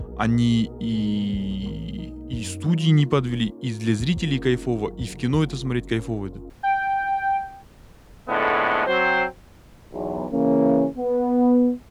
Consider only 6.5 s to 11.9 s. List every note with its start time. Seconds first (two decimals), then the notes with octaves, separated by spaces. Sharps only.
6.63 G5
8.28 F2 A2 D3 G#3 A3 B3
8.87 F#3 C4 C5
9.93 B1 E2
10.32 C#3 E3 A#3 C#4
10.97 B3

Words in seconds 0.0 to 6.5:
они и, и студии не подвели, и для зрителей кайфово, и в кино это смотреть кайфово.